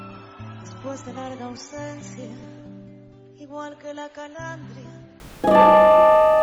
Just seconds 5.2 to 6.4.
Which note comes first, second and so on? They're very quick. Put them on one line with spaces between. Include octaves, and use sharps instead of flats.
G#5 D#5 D5 A5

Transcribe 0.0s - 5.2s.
después de larga ausencia, igual que la calandria